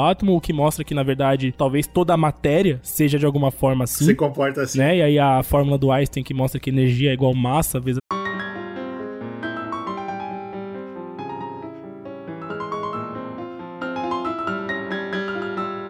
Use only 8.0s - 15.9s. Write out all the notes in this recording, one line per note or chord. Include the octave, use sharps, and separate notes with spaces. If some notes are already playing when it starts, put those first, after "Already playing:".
G3 C#6
A#6
G3
G#6
F4
C4
G#3
A#2
E4 G6
E6
E4
C#6
G3 C6
G5
G3 G5
G#5
G3
G3
C4
F3
C#3 G#5
A#5
C#3 A#5
E4
G3
C#4
E3
E6
G#3 F6
C6
G#3 C#6
C6
A#2 E6
C4
F4
F3
C4 F6
G#5
F4
C6
E4 E6
E6
G3 F6
C#4 A#6
G3 G#6
G3 G#6
F6
F4
F6
G3 E6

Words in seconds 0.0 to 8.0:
átomo, o que mostra que, na verdade, talvez toda a matéria seja de alguma forma assim. Se comporta assim. Né? E aí a fórmula do Einstein que mostra que energia é igual massa vezes a